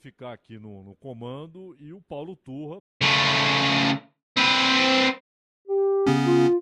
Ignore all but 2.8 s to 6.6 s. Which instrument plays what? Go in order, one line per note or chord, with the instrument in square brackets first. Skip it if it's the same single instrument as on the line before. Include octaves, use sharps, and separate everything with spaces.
[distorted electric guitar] C#3 A3
C4 B4
[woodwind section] G4
[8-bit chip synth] C#3 B3 C#4
[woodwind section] F4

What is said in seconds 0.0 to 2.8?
ficar aqui no, no comando e o Paulo Turra,